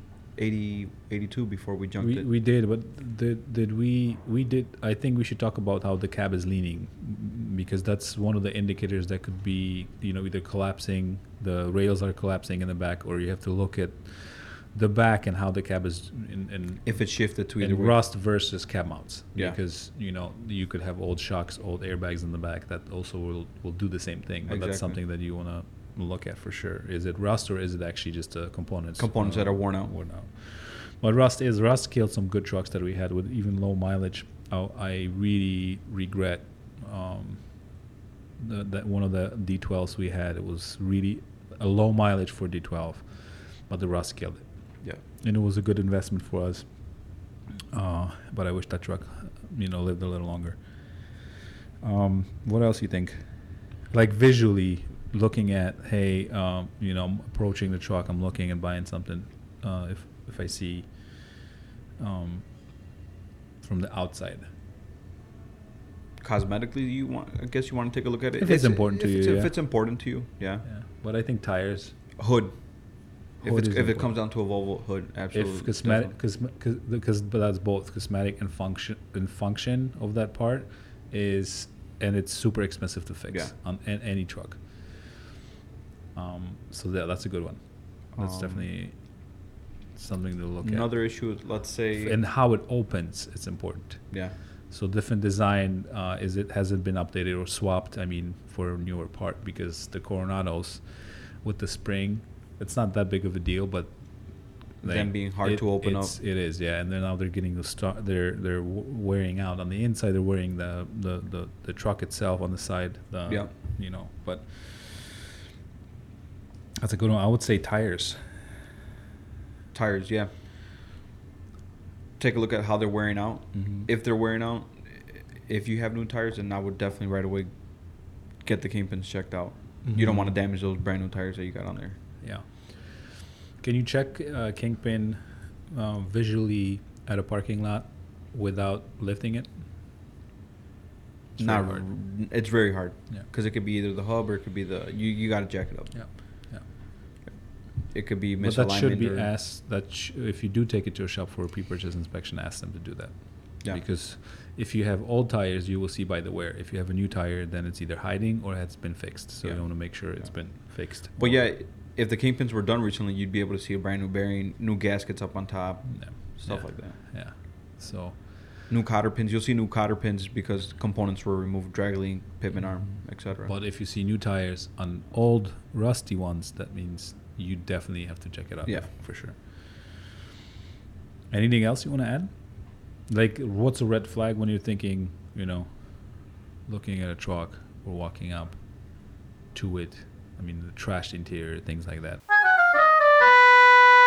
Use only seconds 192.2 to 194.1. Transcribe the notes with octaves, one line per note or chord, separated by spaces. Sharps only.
G#5
F#5
F5
D5
D#5
D5
B4